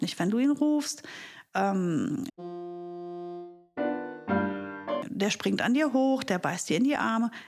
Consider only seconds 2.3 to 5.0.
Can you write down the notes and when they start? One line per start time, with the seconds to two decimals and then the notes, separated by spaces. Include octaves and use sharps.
2.39 F3
3.77 D#3 B3 D4 F4
4.28 G2 G3 F5
4.88 G1 C#5 D5 C6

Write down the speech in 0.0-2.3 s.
nicht, wenn du ihn rufst. Ähm,